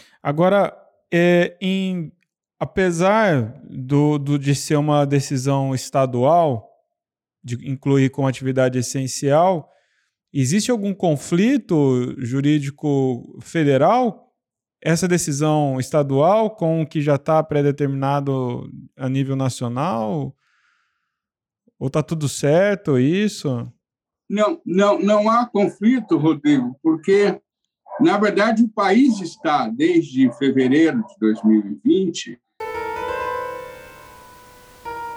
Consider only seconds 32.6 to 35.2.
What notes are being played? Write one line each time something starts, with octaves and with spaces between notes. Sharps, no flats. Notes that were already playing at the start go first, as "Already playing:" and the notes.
Already playing: A4 B4
A#4
B4
C5
B4
A#4